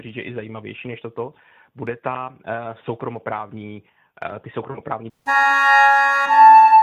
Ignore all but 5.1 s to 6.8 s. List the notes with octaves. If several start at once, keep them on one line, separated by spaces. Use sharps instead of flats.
C#4 G#5 A#5
A5